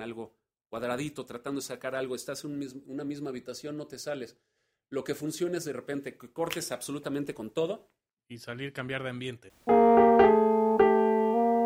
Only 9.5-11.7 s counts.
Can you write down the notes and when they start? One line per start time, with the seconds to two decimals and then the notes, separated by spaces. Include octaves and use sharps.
9.69 A#3 G#4
9.97 G4
10.19 G4
10.24 A3 G#4
10.79 A3 G4
11.34 A#3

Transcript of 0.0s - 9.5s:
algo cuadradito, tratando de sacar algo, estás en una misma habitación, no te sales. Lo que funciona es de repente que cortes absolutamente con todo. Y salir, cambiar de ambiente.